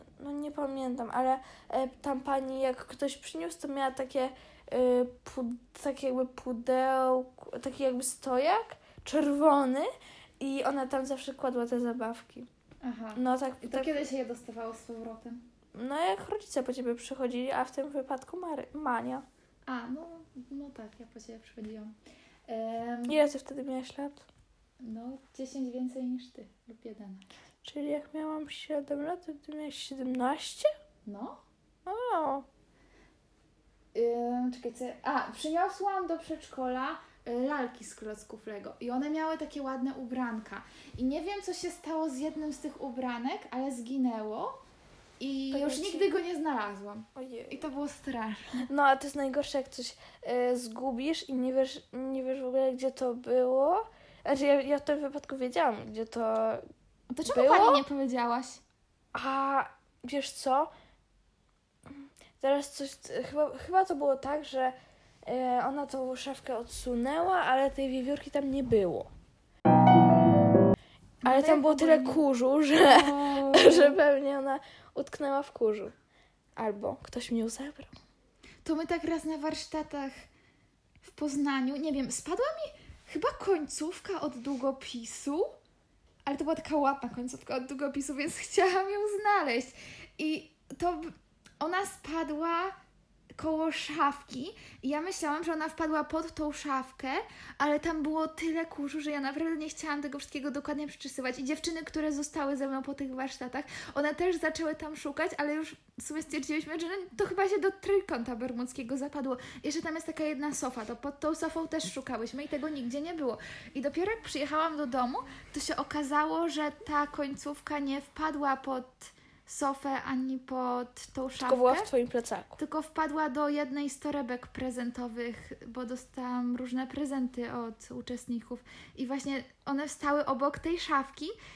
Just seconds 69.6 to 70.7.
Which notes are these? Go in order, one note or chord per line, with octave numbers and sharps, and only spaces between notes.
B1 G5
F#5
E3
E5
A2
D5
G3 C#5